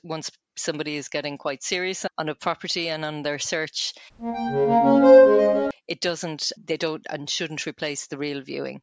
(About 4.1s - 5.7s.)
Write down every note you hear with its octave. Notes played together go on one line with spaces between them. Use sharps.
A#3
G5
C#3
A#3
C#4
C5
G#3
D#5
C#4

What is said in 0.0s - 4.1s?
Once somebody is getting quite serious on a property and on their search,